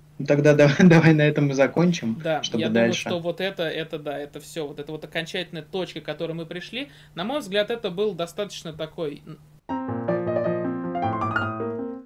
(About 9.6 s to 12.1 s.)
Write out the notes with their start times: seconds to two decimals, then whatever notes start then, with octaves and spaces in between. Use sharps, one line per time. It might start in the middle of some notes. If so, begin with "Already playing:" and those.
9.69 C4 A#5
9.88 A#2
10.08 F3 D5
10.26 A#2 D#5
10.36 D5
10.44 F3 D#5
10.65 C4
10.84 F3
10.95 F5
11.02 A2 G5
11.13 C6
11.21 A2 D6
11.31 D#6
11.36 F6
11.41 A2 D#6
11.60 A#3
11.79 C4